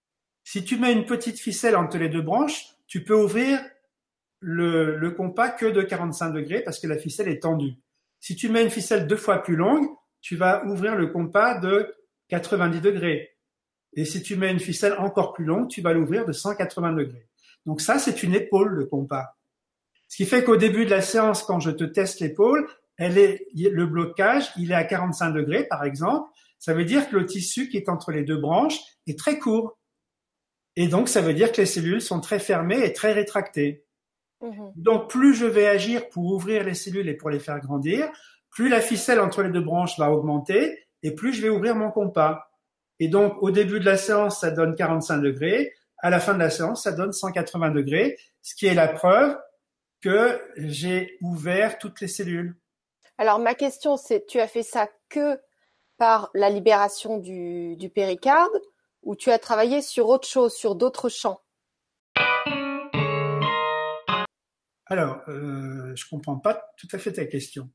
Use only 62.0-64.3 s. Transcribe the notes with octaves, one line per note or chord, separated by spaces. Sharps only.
B4 D5 D#5 F#5 G5
C#4 D4
D3 G#3 C#5
A#4 D#5 C6
F#3 G#3 C6 D#6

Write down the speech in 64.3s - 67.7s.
Alors, euh, je comprends pas tout à fait ta question.